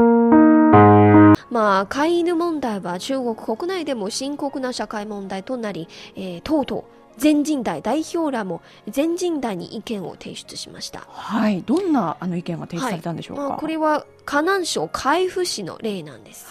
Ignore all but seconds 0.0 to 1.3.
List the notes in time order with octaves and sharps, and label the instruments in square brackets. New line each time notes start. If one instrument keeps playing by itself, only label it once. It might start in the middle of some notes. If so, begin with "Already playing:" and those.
Already playing: [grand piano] A#3
D#4
G#2
D#4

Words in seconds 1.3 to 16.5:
まあ、飼い犬問題は中国国内でも深刻な社会問題となり、えーとうとう全人代代表らも全人代に意見を提出しました。はい。どんなあの意見が提出されたんでしょうか？まあ、これは河南省海部市の例なんです。